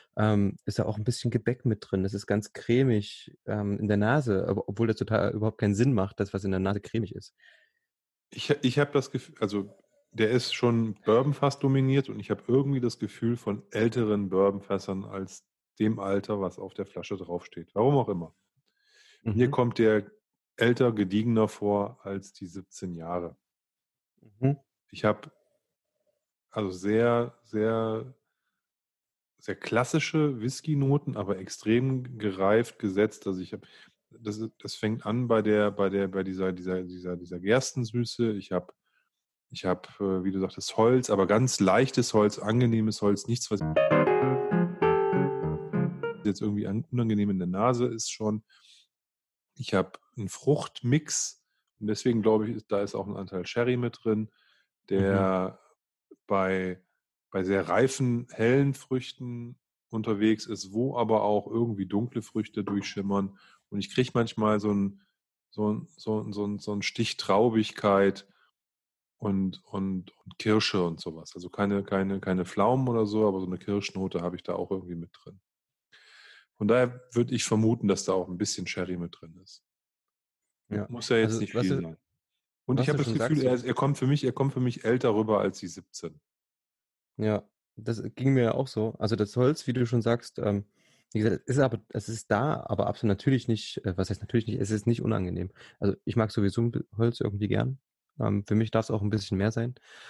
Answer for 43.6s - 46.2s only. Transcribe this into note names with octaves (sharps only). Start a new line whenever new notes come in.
D#2
C#5 D#5
D#3 G3 B3 C5 D5
F#4 G#4
C3
F3 G#3
E2 G4 A4
C#3 F#3
D#2
C#3 F3 G#3
A#4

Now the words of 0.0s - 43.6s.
ähm, ist da auch ein bisschen Gebäck mit drin. Das ist ganz cremig ähm, in der Nase, obwohl das total überhaupt keinen Sinn macht, dass was in der Nase cremig ist. Ich, ich habe das Gefühl, also der ist schon Bourbonfass dominiert und ich habe irgendwie das Gefühl von älteren Bourbonfässern als dem Alter, was auf der Flasche draufsteht. Warum auch immer. Mhm. Hier kommt der älter, gediegener vor als die 17 Jahre. Mhm. Ich habe also sehr, sehr, sehr klassische Whisky-Noten, aber extrem gereift gesetzt. Also ich habe, das, das fängt an bei der, bei der, bei dieser, dieser, dieser, dieser Gerstensüße. Ich habe, ich habe, äh, wie du sagtest, Holz, aber ganz leichtes Holz, angenehmes Holz, nichts, was